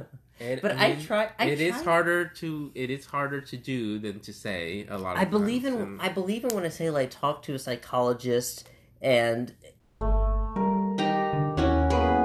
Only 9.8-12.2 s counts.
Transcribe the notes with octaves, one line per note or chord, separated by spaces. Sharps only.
G1 A3
G3 A#4
D#4 G4 A#5
D3
D#2 C#4 E4 F#4 C#5
F#2 A#3 B3 G#4 B4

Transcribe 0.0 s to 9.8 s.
It- but I, try. I It is try- harder to it is harder to do than to say a lot of I believe in and- I believe in when I say like talk to a psychologist, and